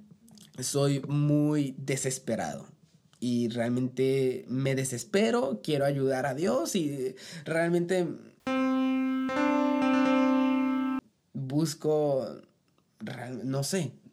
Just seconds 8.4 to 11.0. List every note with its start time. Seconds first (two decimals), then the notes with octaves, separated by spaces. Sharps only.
8.47 C4
9.29 C4
9.36 D4
9.82 C4
9.93 D4
10.05 C4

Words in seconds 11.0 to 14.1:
busco, no sé,